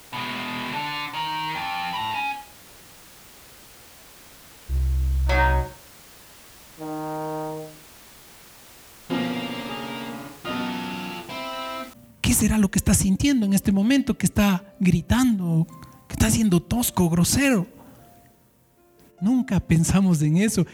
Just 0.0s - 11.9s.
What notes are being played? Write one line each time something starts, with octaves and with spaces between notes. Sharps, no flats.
B2 G#3
D3
D#3
F2
A5 B5
C#4
C2
F#3 D#4
D#3
B2 D3 F3 A#3 C4 C#4
G#4
F#2 B2 F4 A4 D#5 D#6
C4 E4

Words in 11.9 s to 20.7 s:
¿Qué será lo que está sintiendo en este momento? Que está gritando, que está siendo tosco, grosero. Nunca pensamos en eso.